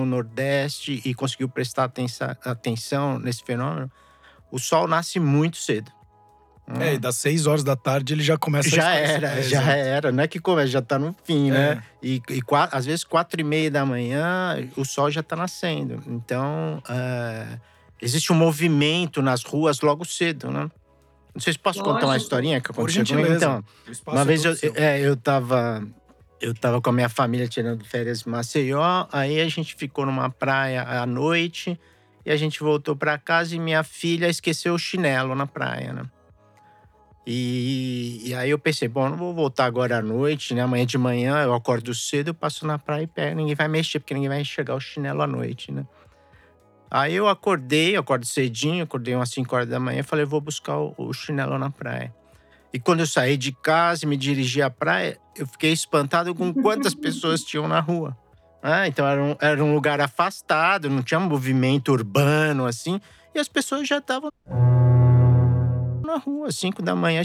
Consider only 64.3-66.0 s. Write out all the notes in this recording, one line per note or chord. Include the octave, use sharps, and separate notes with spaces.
F2 B2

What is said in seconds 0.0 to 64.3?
Nordeste e conseguiu prestar atenção, atenção nesse fenômeno, o sol nasce muito cedo. É, e das seis horas da tarde ele já começa já a era, é, já exato. era. Não é que começa, já tá no fim, né? É. E, e quatro, às vezes quatro e meia da manhã o sol já tá nascendo. Então, é, existe um movimento nas ruas logo cedo, né? Não sei se posso Lógico. contar uma historinha que aconteceu comigo. Então, uma é vez eu, é, eu tava eu tava com a minha família tirando férias em Maceió, aí a gente ficou numa praia à noite e a gente voltou para casa e minha filha esqueceu o chinelo na praia, né? E, e, aí eu pensei, bom, não vou voltar agora à noite, né? Amanhã de manhã eu acordo cedo, eu passo na praia e pego, ninguém vai mexer, porque ninguém vai enxergar o chinelo à noite, né? Aí eu acordei, eu acordo cedinho, acordei umas 5 horas da manhã falei, vou buscar o, o chinelo na praia. E quando eu saí de casa e me dirigi à praia, eu fiquei espantado com quantas pessoas tinham na rua. Ah, então era um, era um lugar afastado, não tinha um movimento urbano assim, e as pessoas já estavam